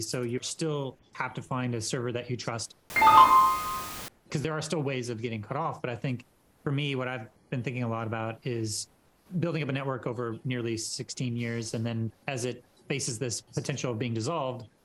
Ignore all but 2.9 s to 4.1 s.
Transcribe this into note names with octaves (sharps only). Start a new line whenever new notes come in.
C7
A5
D#6
A5
C6